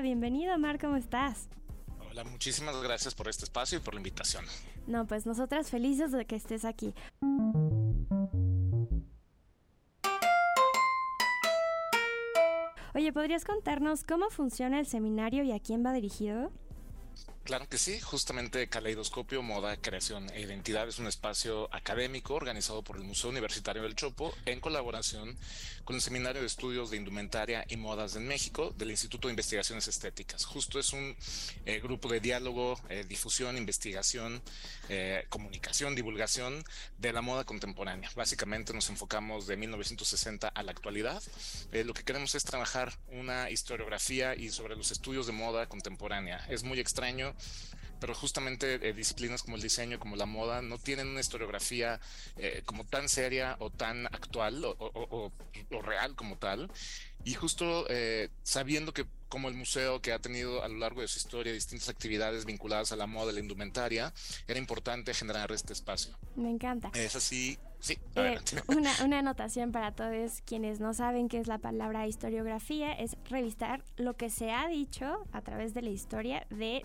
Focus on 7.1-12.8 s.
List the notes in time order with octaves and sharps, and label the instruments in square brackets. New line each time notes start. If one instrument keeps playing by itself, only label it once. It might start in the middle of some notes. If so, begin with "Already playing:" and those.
[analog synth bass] C#4
A3
D#3
A2
D#1
G3
F#2
A#2
A1
[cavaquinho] G4
F5
C5
C6
B5
E5
A#4
E4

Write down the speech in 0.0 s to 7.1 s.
Bienvenido Omar, ¿cómo estás? Hola, muchísimas gracias por este espacio y por la invitación. No, pues nosotras felices de que estés aquí.